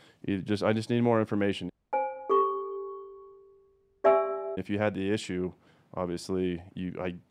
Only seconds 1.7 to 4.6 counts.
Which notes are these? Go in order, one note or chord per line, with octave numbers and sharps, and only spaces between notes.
C5 G#5
G4 A4 C#6
G4 D5 E5 G#5 C6 E6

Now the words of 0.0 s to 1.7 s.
just I just need more information.